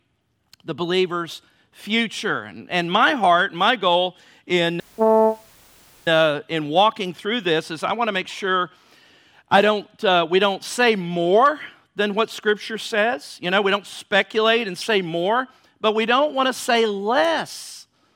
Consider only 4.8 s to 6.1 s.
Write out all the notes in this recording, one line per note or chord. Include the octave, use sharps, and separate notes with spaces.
A3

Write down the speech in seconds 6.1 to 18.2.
uh, in walking through this is I want to make sure I don't, uh, we don't say more than what Scripture says. You know, we don't speculate and say more, but we don't want to say less